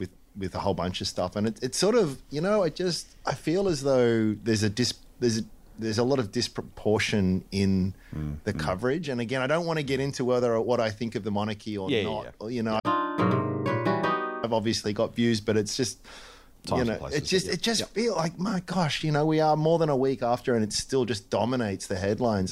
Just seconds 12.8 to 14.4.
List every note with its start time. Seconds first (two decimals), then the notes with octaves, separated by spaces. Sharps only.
12.85 D4 D#4 F4
13.18 G#2 B2 F#3 A#3
13.31 C3
13.66 A#2 B4 C#5
13.85 E3 G3 F#4
14.03 B3 D#4 F#4 G4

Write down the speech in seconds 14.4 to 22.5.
I've obviously got views, but it's just you know, it just it just yep. feel like my gosh, you know, we are more than a week after, and it still just dominates the headlines.